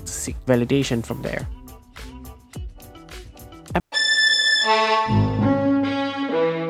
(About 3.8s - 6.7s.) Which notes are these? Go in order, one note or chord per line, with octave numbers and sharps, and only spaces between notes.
A6
A3
G#1
C#4
C#4
E3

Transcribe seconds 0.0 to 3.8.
to seek validation from there. I